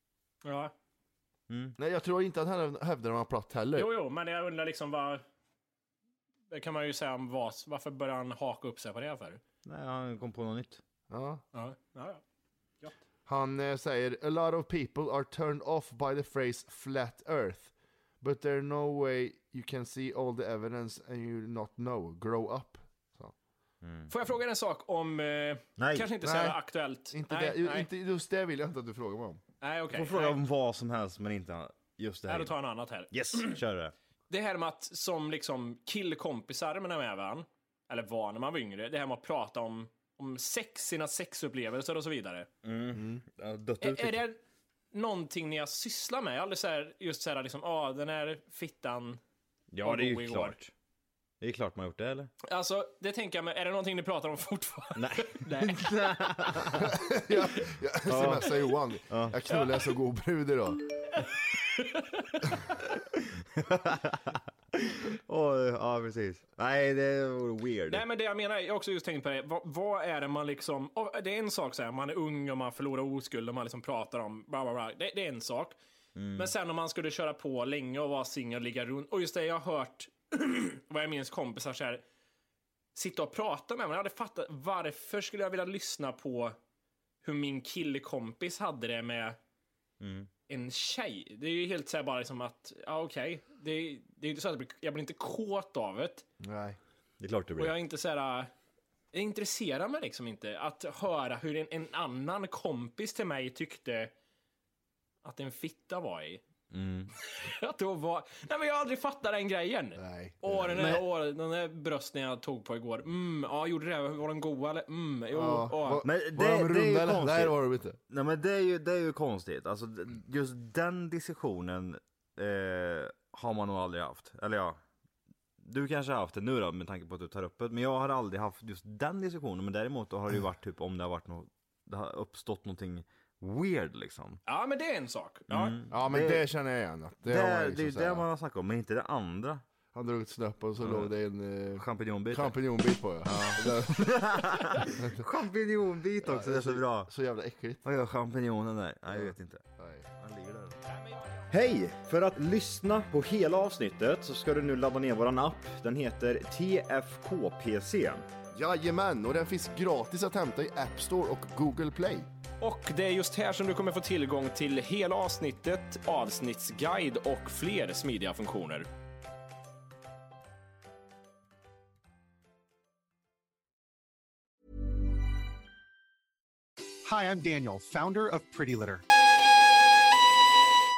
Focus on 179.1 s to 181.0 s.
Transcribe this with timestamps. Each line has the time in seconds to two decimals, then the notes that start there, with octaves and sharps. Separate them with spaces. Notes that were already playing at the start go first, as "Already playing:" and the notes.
Already playing: G#5
179.42 G#5
180.11 B5